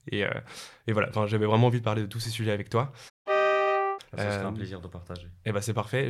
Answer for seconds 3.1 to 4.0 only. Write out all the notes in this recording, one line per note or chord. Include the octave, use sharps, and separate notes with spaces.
G4 D#5 G5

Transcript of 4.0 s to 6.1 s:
Ça serait un euh, plaisir de partager. Et eh ben c'est parfait.